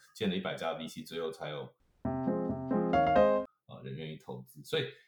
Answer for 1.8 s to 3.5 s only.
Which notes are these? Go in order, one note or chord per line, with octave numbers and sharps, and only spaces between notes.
C3
F3 G#3 C4
C3
F3 G#3 C4
D#3 C#5 F5
F5
G#3 C4 C5 D#5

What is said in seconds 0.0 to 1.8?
建了一百家 VC，最后才有